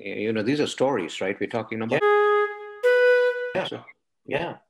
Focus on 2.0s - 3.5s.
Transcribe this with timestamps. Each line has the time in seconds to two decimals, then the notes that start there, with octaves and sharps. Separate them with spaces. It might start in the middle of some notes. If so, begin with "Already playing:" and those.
Already playing: G#4
2.83 B4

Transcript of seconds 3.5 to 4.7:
Yeah. So, yeah.